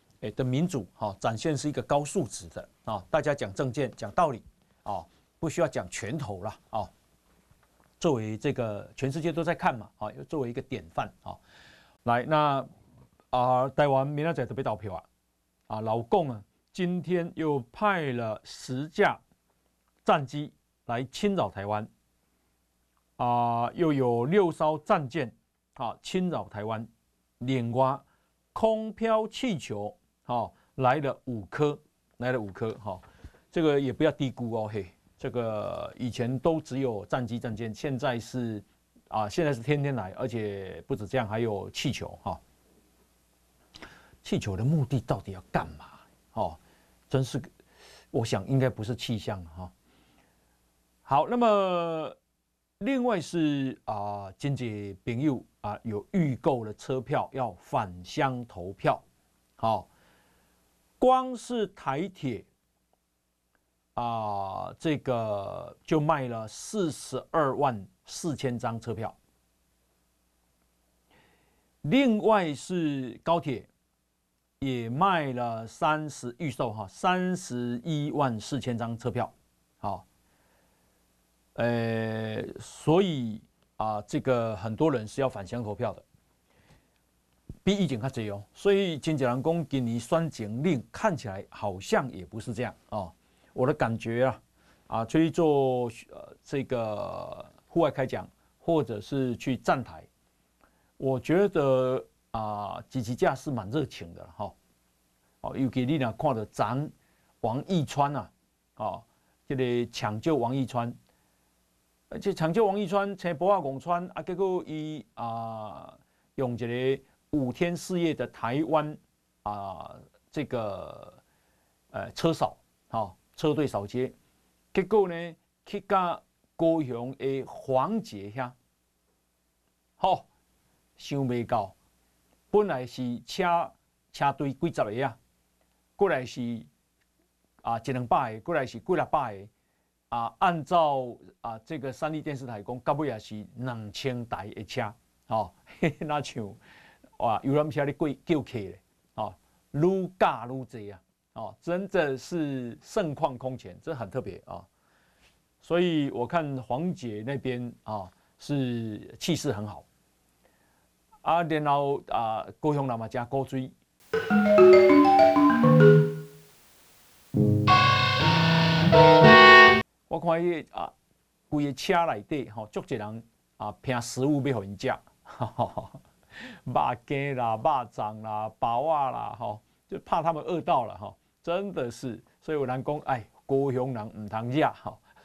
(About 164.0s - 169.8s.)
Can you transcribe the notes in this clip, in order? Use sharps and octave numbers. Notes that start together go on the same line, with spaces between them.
A4
G#3
D#5
F#4
D5
D4
G5
E5
D4
A#3
D#3
G#4
G#2 C3
C5 C#5 F#5 C#6
E3 A#4
D#3 A#4 B4 E5
A3 F#4 G4 G#5